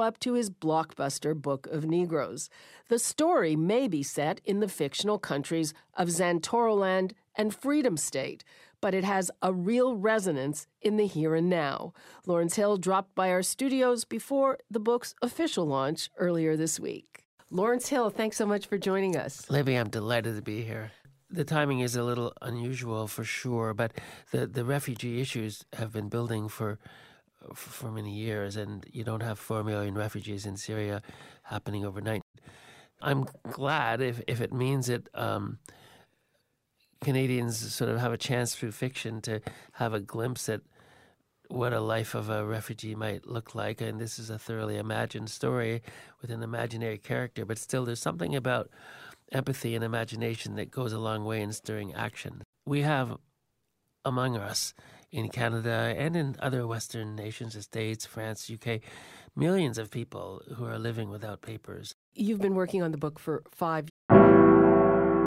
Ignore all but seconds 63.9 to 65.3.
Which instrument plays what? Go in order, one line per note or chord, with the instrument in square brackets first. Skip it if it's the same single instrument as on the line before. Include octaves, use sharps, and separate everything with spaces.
[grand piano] B1 A2 E3 G3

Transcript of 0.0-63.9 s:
up to his blockbuster Book of Negroes. The story may be set in the fictional countries of Zantoroland and Freedom State, but it has a real resonance in the here and now. Lawrence Hill dropped by our studios before the book's official launch earlier this week. Lawrence Hill, thanks so much for joining us. Libby, I'm delighted to be here. The timing is a little unusual for sure, but the, the refugee issues have been building for for many years, and you don't have four million refugees in Syria happening overnight. I'm glad if, if it means that um, Canadians sort of have a chance through fiction to have a glimpse at what a life of a refugee might look like. And this is a thoroughly imagined story with an imaginary character, but still, there's something about empathy and imagination that goes a long way in stirring action. We have among us in Canada and in other Western nations, the States, France, UK, millions of people who are living without papers. You've been working on the book for five